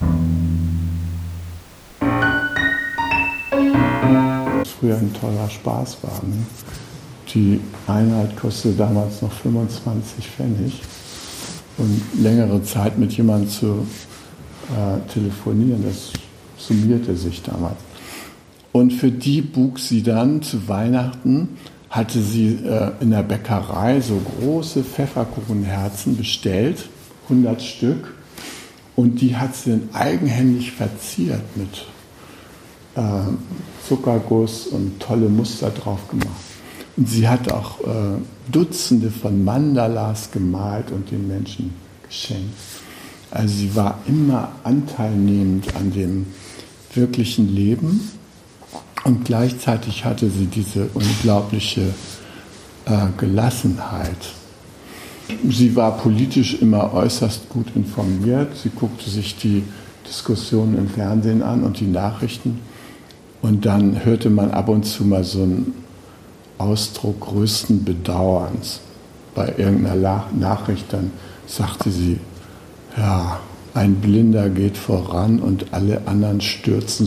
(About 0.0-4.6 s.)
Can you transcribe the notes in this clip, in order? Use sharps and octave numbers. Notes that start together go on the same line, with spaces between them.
F2 E3 B3 D4
A#1
F#6
A#6
A#5
E7
C#4
B1
C3
F#1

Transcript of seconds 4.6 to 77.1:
früher ein teurer Spaß war. Ne? Die Einheit kostete damals noch 25 Pfennig. Und längere Zeit mit jemandem zu äh, telefonieren, das summierte sich damals. Und für die bug sie dann zu Weihnachten, hatte sie äh, in der Bäckerei so große Pfefferkuchenherzen bestellt, 100 Stück. Und die hat sie dann eigenhändig verziert mit äh, Zuckerguss und tolle Muster drauf gemacht. Und sie hat auch äh, Dutzende von Mandalas gemalt und den Menschen geschenkt. Also sie war immer anteilnehmend an dem wirklichen Leben und gleichzeitig hatte sie diese unglaubliche äh, Gelassenheit. Sie war politisch immer äußerst gut informiert. Sie guckte sich die Diskussionen im Fernsehen an und die Nachrichten. Und dann hörte man ab und zu mal so einen Ausdruck größten Bedauerns. Bei irgendeiner Nachricht dann sagte sie, ja, ein Blinder geht voran und alle anderen stürzen